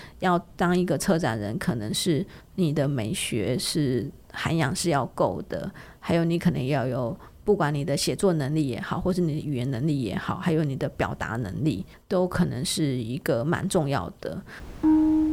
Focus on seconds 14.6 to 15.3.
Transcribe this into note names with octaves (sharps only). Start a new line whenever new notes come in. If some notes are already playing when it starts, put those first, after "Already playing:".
D#4